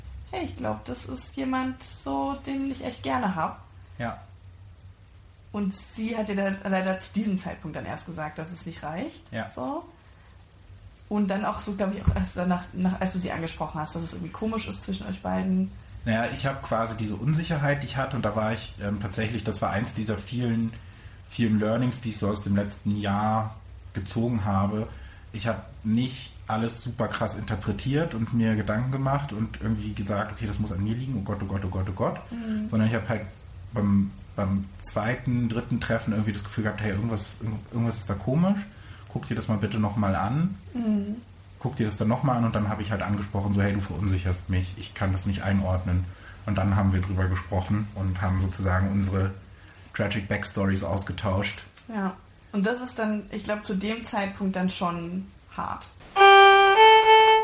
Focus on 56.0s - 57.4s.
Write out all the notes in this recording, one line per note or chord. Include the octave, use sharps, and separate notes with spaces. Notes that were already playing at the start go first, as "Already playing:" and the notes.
G4
A4
A4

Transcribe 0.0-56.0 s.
hey, ich glaube, das ist jemand so, den ich echt gerne habe. Ja. Und sie hat dir dann leider zu diesem Zeitpunkt dann erst gesagt, dass es nicht reicht. Ja. So. Und dann auch so, glaube ich, auch erst danach, nach, als du sie angesprochen hast, dass es irgendwie komisch ist zwischen euch beiden. Naja, ich habe quasi diese Unsicherheit, die ich hatte, und da war ich ähm, tatsächlich, das war eins dieser vielen, vielen Learnings, die ich so aus dem letzten Jahr gezogen habe. Ich habe nicht alles super krass interpretiert und mir Gedanken gemacht und irgendwie gesagt, okay, das muss an mir liegen, oh Gott, oh Gott, oh Gott, oh Gott. Mhm. Sondern ich habe halt beim, beim zweiten, dritten Treffen irgendwie das Gefühl gehabt, hey, irgendwas, irgendwas ist da komisch. Guck dir das mal bitte nochmal an. Mhm. Guck dir das dann nochmal an und dann habe ich halt angesprochen, so, hey, du verunsicherst mich, ich kann das nicht einordnen. Und dann haben wir drüber gesprochen und haben sozusagen unsere Tragic Backstories ausgetauscht. Ja. Und das ist dann, ich glaube, zu dem Zeitpunkt dann schon hart.